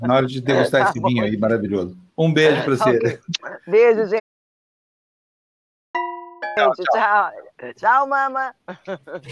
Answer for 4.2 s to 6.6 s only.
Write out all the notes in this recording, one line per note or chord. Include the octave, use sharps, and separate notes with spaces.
F4 F5 B5
C#5 D#5 G#5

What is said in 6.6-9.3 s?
Tchau, tchau. Tchau, tchau mama.